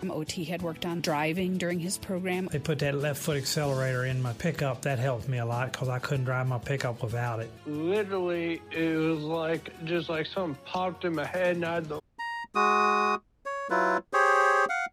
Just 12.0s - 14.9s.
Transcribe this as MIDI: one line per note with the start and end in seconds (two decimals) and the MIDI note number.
12.19 12.44 82
12.55 13.15 56
12.55 13.15 66
12.55 13.15 87
13.46 13.68 73
13.70 13.97 54
13.70 13.97 64
13.70 13.97 65
13.70 13.97 71
14.13 14.65 67
14.13 14.65 68
14.13 14.65 72
14.13 14.65 73
14.69 14.86 77
14.69 14.86 78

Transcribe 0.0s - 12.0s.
OT had worked on driving during his program. They put that left foot accelerator in my pickup. That helped me a lot because I couldn't drive my pickup without it. Literally, it was like just like some popped in my head and I had the